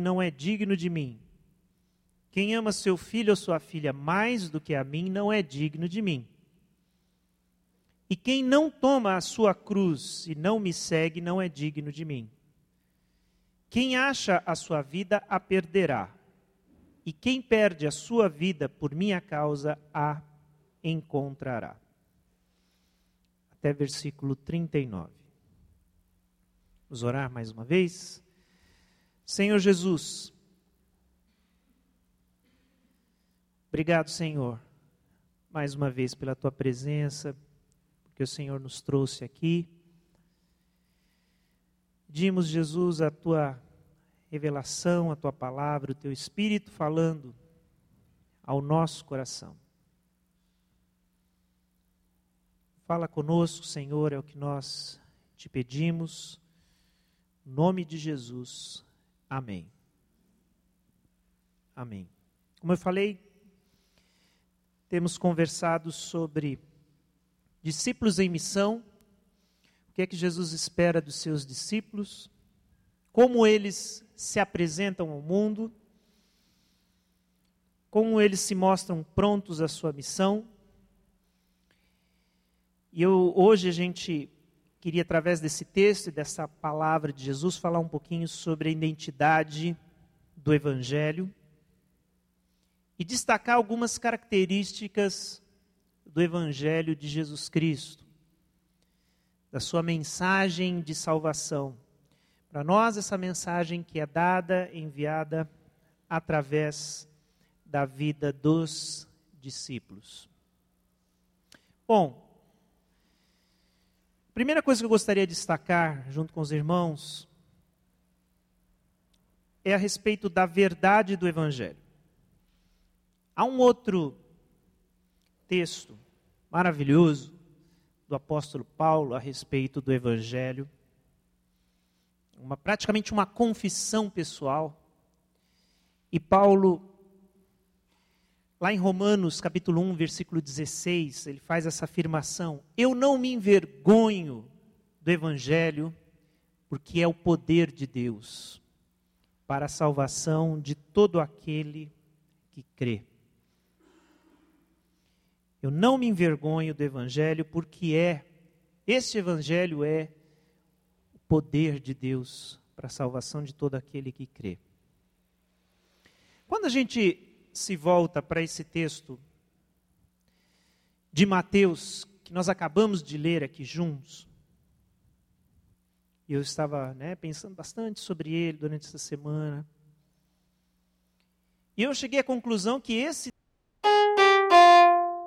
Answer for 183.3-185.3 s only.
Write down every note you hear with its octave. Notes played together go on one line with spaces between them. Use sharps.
G#4
G4
F4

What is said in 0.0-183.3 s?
não é digno de mim. Quem ama seu filho ou sua filha mais do que a mim não é digno de mim. E quem não toma a sua cruz e não me segue não é digno de mim. Quem acha a sua vida a perderá, e quem perde a sua vida por minha causa a encontrará. Até versículo 39. Vamos orar mais uma vez? Senhor Jesus, Obrigado, Senhor, mais uma vez pela tua presença, porque o Senhor nos trouxe aqui. Pedimos, Jesus, a tua revelação, a tua palavra, o teu Espírito falando ao nosso coração. Fala conosco, Senhor, é o que nós te pedimos. Em nome de Jesus. Amém. Amém. Como eu falei, temos conversado sobre discípulos em missão, o que é que Jesus espera dos seus discípulos, como eles se apresentam ao mundo, como eles se mostram prontos à sua missão. E eu, hoje a gente queria, através desse texto e dessa palavra de Jesus, falar um pouquinho sobre a identidade do Evangelho e destacar algumas características do Evangelho de Jesus Cristo, da sua mensagem de salvação. Para nós, essa mensagem que é dada, enviada através da vida dos discípulos. Bom, primeira coisa que eu gostaria de destacar, junto com os irmãos, é a respeito da verdade do Evangelho. Há um outro texto maravilhoso do apóstolo Paulo a respeito do evangelho, uma praticamente uma confissão pessoal. E Paulo lá em Romanos, capítulo 1, versículo 16, ele faz essa afirmação: "Eu não me envergonho do evangelho, porque é o poder de Deus para a salvação de todo aquele que crê." Eu não me envergonho do Evangelho, porque é, este Evangelho é poder de Deus para a salvação de todo aquele que crê. Quando a gente se volta para esse texto de Mateus, que nós acabamos de ler aqui juntos, e eu estava né, pensando bastante sobre ele durante essa semana, e eu cheguei à conclusão que esse